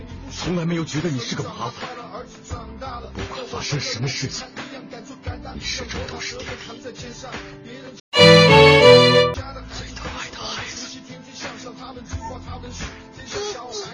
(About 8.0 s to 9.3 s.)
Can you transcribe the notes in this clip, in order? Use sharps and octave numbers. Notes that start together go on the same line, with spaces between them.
G#2 E3 B4 D5
E2 D3 A4 C#5
E2 B2 B4 D5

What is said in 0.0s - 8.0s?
从来没有觉得你是个麻烦。不管发生什么事情，你始终都是弟弟最疼